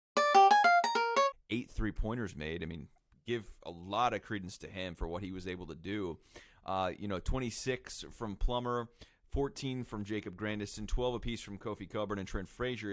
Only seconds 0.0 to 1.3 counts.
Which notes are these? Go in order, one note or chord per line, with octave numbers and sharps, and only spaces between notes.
D5
G4
G#5
F5
A#5
A#4
C#5